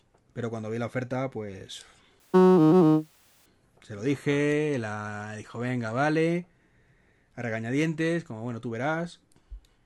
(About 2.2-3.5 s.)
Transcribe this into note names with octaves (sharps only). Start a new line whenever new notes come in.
F#3
D#3
F#3
D#3